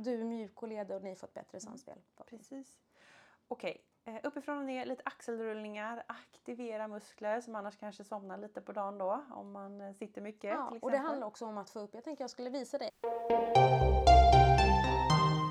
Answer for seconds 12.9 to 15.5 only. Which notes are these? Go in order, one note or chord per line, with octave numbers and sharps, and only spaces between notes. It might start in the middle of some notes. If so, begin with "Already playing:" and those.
A#3
A#3
C3 G5
C2
C2 F5
C3 G5
C2 A5
C3 A#5
D#3 C6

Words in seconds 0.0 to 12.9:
du, är mjuk och ledig och ni får ett bättre samspel. Precis. Okej, Eh, uppifrån och ner, lite axelrullningar, aktivera muskler som annars kanske somnar lite på dagen då om man eh, sitter mycket. Ja, och det handlar också om att få upp, jag tänker jag skulle visa dig